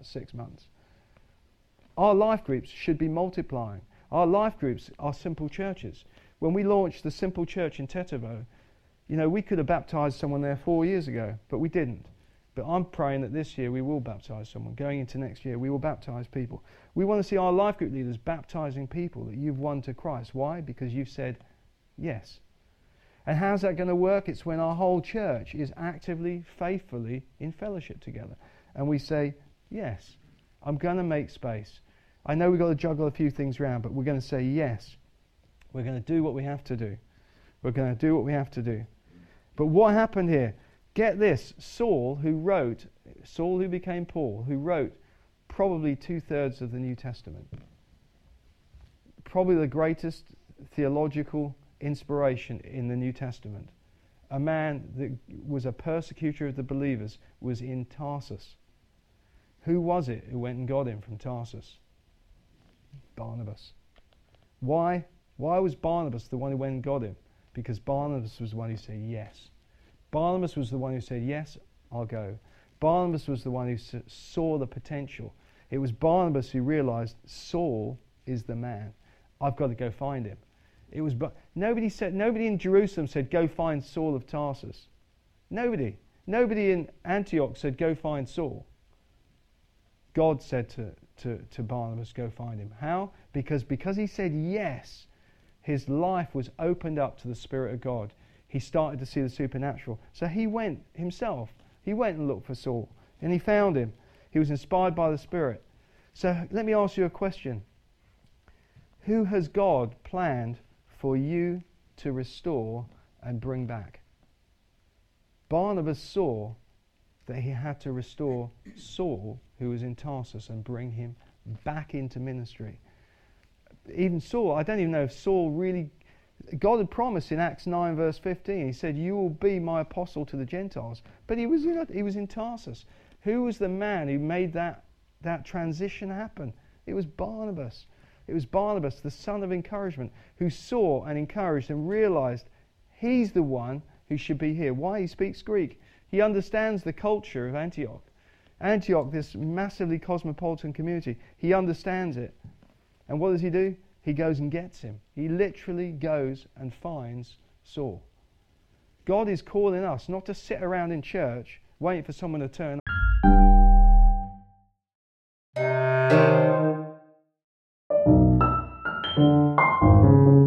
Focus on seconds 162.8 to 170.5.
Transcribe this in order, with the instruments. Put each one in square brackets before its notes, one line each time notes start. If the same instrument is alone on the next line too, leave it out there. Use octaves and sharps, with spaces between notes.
[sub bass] F#2 [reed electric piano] F6 G#6
[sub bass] G#1
[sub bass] D1 [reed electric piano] G2 G5
[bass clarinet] C3 [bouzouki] D#4
[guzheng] D#3 [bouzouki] F3 C#4 C5
[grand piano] D5
B1
E6
F6
G7
D3
C6
G#1
C#3
C#3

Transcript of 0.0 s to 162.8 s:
six months. Our life groups should be multiplying. Our life groups are simple churches. When we launched the simple church in Tetovo, You know, we could have baptized someone there four years ago, but we didn't. But I'm praying that this year we will baptize someone. Going into next year, we will baptize people. We want to see our life group leaders baptizing people that you've won to Christ. Why? Because you've said yes. And how's that going to work? It's when our whole church is actively, faithfully in fellowship together. And we say, yes, I'm going to make space. I know we've got to juggle a few things around, but we're going to say yes. We're going to do what we have to do. We're going to do what we have to do. But what happened here? Get this Saul, who wrote, Saul who became Paul, who wrote probably two thirds of the New Testament, probably the greatest theological inspiration in the New Testament. A man that was a persecutor of the believers was in Tarsus. Who was it who went and got him from Tarsus? Barnabas. Why? Why was Barnabas the one who went and got him? Because Barnabas was the one who said yes. Barnabas was the one who said, Yes, I'll go. Barnabas was the one who saw the potential. It was Barnabas who realized Saul is the man. I've got to go find him. It was but nobody said nobody in Jerusalem said go find Saul of Tarsus. Nobody. Nobody in Antioch said go find Saul. God said to, to, to Barnabas, go find him. How? Because because he said yes, his life was opened up to the Spirit of God. He started to see the supernatural. So he went himself. He went and looked for Saul. And he found him. He was inspired by the Spirit. So let me ask you a question. Who has God planned for you to restore and bring back? Barnabas saw that he had to restore Saul, who was in Tarsus, and bring him back into ministry. Even Saul, I don't even know if Saul really. God had promised in Acts 9, verse 15, He said, You will be my apostle to the Gentiles. But he was in, he was in Tarsus. Who was the man who made that, that transition happen? It was Barnabas. It was Barnabas, the son of encouragement, who saw and encouraged and realized he's the one who should be here. Why? He speaks Greek. He understands the culture of Antioch. Antioch, this massively cosmopolitan community, he understands it. And what does he do? He goes and gets him. He literally goes and finds Saul. God is calling us not to sit around in church waiting for someone to turn